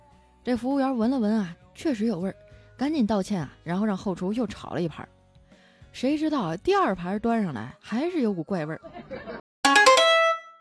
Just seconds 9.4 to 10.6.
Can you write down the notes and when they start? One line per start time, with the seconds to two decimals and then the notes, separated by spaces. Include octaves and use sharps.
9.65 C#4
9.76 G#4
9.86 C5
9.97 E5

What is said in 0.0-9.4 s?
这服务员闻了闻啊，确实有味儿，赶紧道歉啊，然后让后厨又炒了一盘。谁知道第二盘端上来还是有股怪味儿，